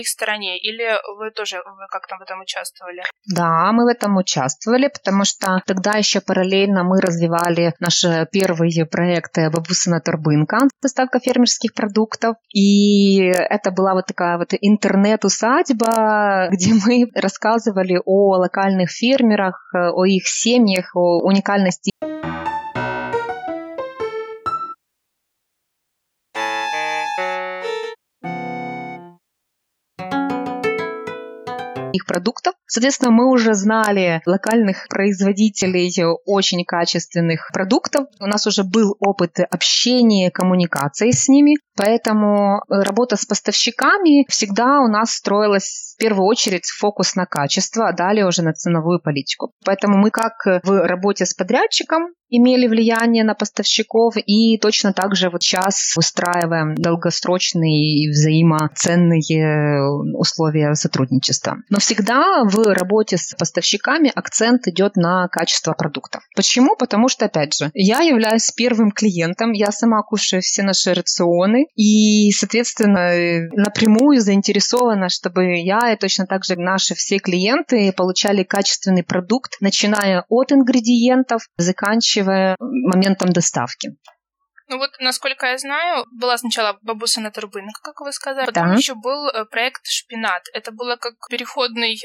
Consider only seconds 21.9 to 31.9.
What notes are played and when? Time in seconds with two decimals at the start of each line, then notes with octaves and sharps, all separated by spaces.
22.02 D#4
22.23 E2
22.46 A5
22.75 B1
23.13 A#4
23.29 F#5
23.48 E4
23.78 C5
24.00 A4
24.46 E6
26.35 A2 G#5 A5
26.73 D#3
27.18 F#3
27.62 A4 A#4
28.24 C#3 F3 B3 F#5
29.99 F#3
30.11 C#4
30.30 B3
30.46 B3
30.64 A4
30.78 E4
31.07 B4
31.47 B3
31.59 G5
31.76 C3